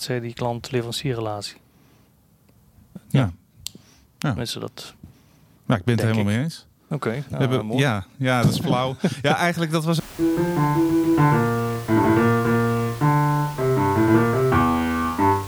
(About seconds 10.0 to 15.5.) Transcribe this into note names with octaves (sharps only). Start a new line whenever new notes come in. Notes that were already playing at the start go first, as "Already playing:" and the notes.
E3
F3
D3
E3
E3
E3
D3
A#2
A2
G2
A2
A#2
A#2
D3
C3
G2
A2
A2
A#2
C3
E2
G2